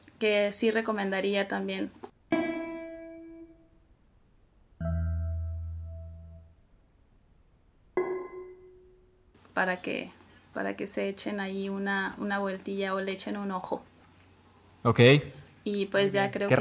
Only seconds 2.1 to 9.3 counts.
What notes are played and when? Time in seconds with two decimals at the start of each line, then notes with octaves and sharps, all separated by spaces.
2.32 E4
4.81 E2 E5
7.97 F#4